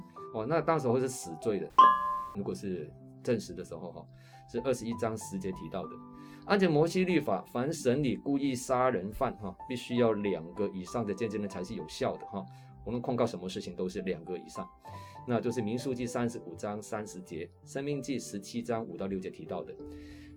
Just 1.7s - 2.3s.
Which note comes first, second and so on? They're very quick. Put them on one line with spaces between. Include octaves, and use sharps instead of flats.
C6 D6 D5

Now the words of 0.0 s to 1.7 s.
哦，那当时会是死罪的。